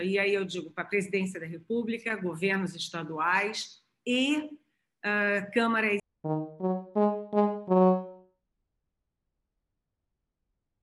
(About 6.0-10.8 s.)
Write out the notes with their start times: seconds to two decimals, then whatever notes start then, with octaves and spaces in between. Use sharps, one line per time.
6.24 D#3
6.60 F#3
6.96 G#3
7.33 G#3
7.68 F#3